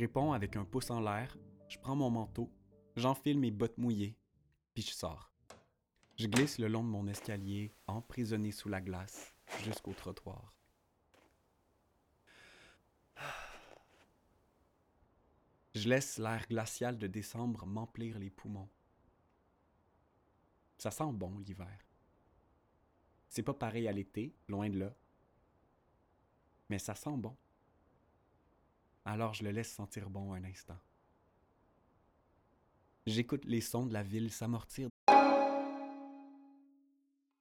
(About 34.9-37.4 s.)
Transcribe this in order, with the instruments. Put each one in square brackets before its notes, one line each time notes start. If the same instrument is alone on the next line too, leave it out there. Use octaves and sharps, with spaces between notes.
[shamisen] C#4 D#4 G#5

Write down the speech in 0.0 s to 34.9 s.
réponds avec un pouce en l'air, je prends mon manteau, j'enfile mes bottes mouillées, puis je sors. Je glisse le long de mon escalier, emprisonné sous la glace, jusqu'au trottoir. Je laisse l'air glacial de décembre m'emplir les poumons. Ça sent bon l'hiver. C'est pas pareil à l'été, loin de là. Mais ça sent bon. Alors je le laisse sentir bon un instant. J'écoute les sons de la ville s'amortir